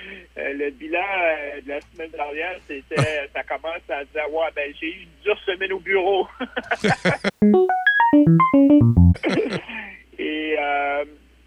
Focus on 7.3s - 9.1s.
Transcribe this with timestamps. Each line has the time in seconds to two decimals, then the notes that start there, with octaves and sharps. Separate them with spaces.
7.42 G#3
7.54 F#4
7.69 F#5
7.87 G#6
8.00 A#5
8.13 D4
8.27 E3
8.40 C6
8.54 C#4
8.70 D4
8.81 A#2
8.97 F2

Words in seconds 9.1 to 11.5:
Et euh,